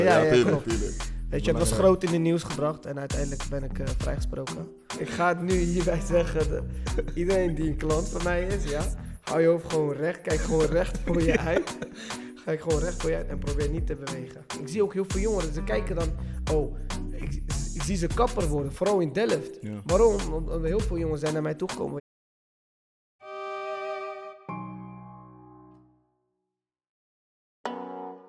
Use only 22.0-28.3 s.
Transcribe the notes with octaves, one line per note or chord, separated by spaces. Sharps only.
G4 D#5
B1 F#3 G#5 C6 C#6 D7
F#2 B3